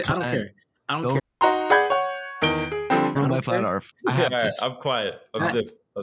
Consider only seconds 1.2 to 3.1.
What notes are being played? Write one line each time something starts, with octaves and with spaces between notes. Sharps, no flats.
D#4 F#4 A#5 C6
G#4 D5 F#5 B5 G6 G#6
C#5 F#5
E2 D#3 D7 G7
G#4
D3 F3 G3 C4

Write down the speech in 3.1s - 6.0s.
I ruin don't my plan, care. Arf. I Yeah, have all right, this. I'm quiet. I'm zip.